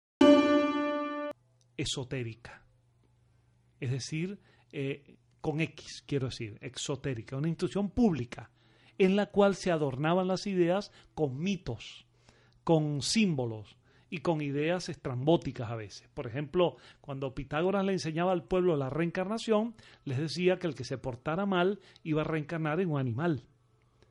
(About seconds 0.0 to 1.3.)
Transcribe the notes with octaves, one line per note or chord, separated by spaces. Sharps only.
D4